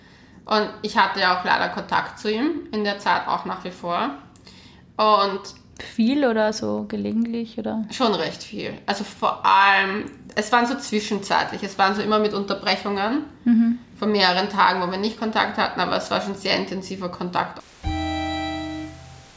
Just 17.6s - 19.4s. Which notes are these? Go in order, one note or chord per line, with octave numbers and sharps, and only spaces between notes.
E2 C3 D#4 E5 G5